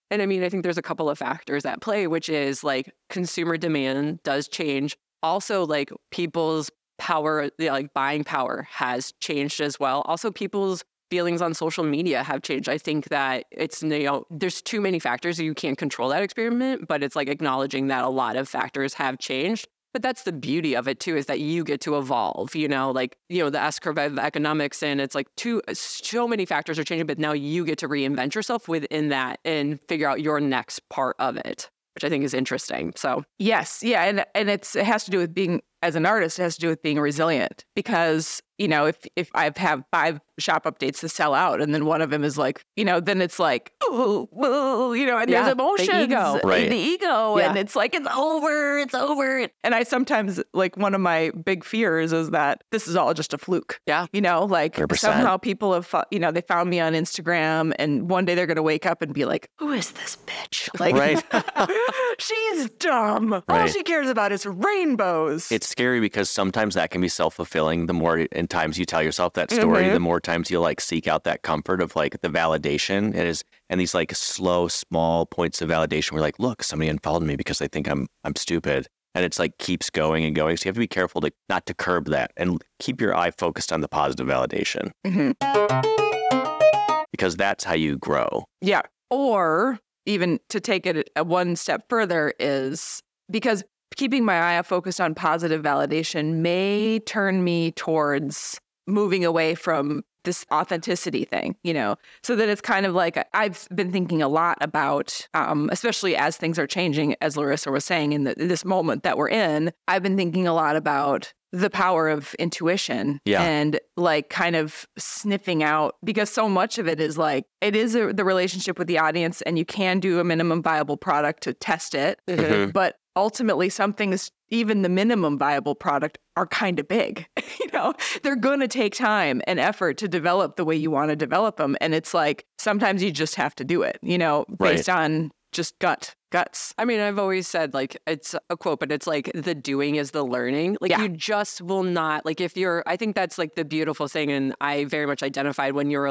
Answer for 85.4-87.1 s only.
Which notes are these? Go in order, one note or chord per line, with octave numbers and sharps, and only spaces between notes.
C#4
G#3
C3
A4
G#4
F#5
C4
D#4
D#5
G#4
D#4